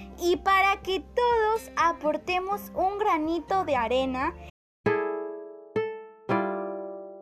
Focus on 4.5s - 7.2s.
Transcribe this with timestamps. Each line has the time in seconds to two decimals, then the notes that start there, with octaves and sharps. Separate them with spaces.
4.86 E4 G#4 A4 D5
5.76 A4
6.29 G3 E4 F4 D5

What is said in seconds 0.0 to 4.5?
y para que todos aportemos un granito de arena